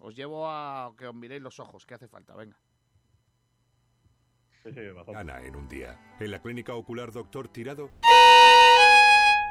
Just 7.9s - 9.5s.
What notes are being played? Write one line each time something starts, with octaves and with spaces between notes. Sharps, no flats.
B4 A#5
G#5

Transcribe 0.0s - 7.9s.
Os llevo a que os miréis los ojos, que hace falta, venga. Gana en un día. En la Clínica Ocular Doctor Tirado,